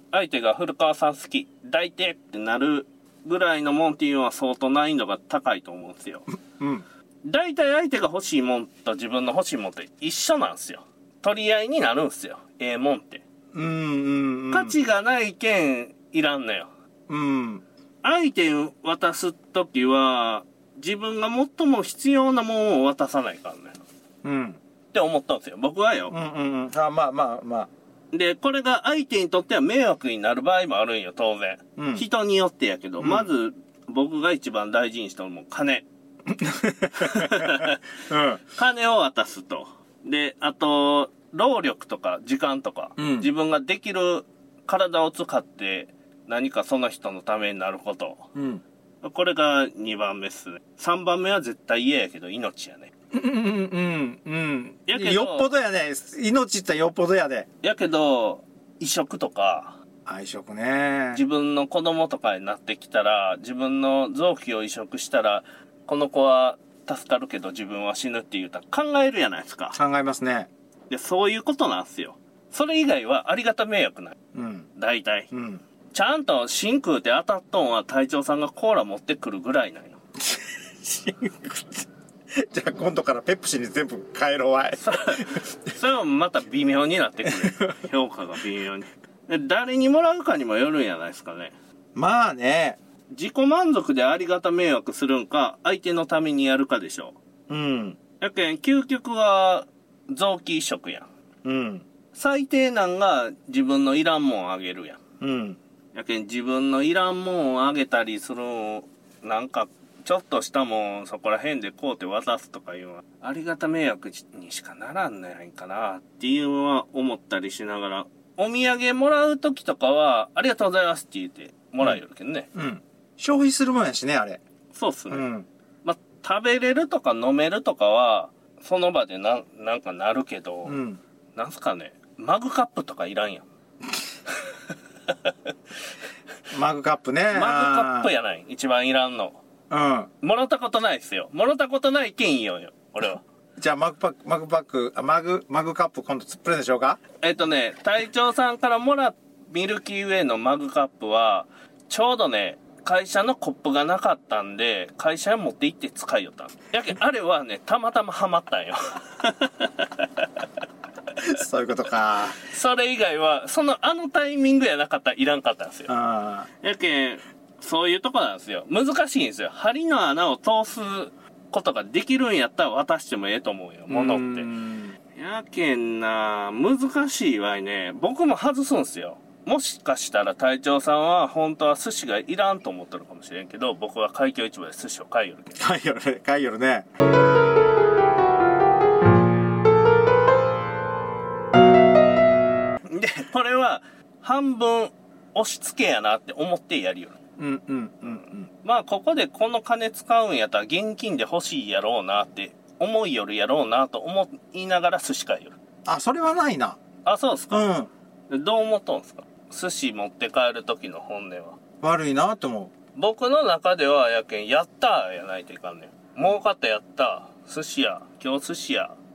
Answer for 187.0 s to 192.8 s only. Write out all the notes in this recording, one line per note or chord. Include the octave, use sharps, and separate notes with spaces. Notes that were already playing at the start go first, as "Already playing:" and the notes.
Already playing: C#3 F#3 E4 A4 A#4 C#5
B4
A#4
A4
G#4
G4
F#4
F4
G4
G#4
A#2 F3
A4
A#4
B4
C5
B2 F#3 F5
E5
D#5
E5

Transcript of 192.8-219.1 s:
ど。で、これは半分押し付けやなって思ってやりよる。うんうんうんうん。まあ、ここでこの金使うんやったら現金で欲しいやろうなって思いよるやろうなと思いながら寿司買いよる。あ、それはないな。あ、そうですうか。ん。どう思っとんすか？寿司持って帰る時の本音は。悪いなと思僕の中ではやけん、やったーやないといかんねん。儲かったやったー。寿司屋、今日寿司屋、